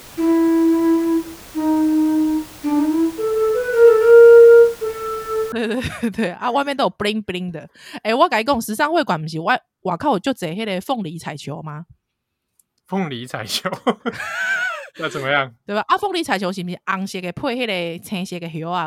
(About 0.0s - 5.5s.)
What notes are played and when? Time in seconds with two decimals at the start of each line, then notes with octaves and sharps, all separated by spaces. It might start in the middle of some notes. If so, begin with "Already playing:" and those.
0.17 E4
1.55 D#4
2.64 D4
2.77 D#4
2.91 E4
3.18 A4
3.36 A4
3.54 B4
3.72 A#4
3.86 A4
4.00 A#4
4.81 A4